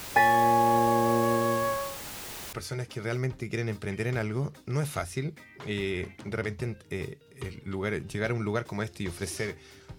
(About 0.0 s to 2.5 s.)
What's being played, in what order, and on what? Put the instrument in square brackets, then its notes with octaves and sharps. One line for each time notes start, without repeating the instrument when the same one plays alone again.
[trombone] A#2 [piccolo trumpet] C#5 [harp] G#5 A6 B6